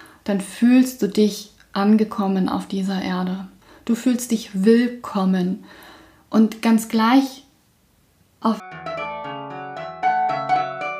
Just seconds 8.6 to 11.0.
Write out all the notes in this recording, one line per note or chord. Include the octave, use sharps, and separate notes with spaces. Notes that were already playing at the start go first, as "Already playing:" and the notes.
Already playing: F#3
E2
E5
A3 D5
C#3
F#3
E2 E5
A3 F#5
C#3 E5
F#5
F#3 E5
D5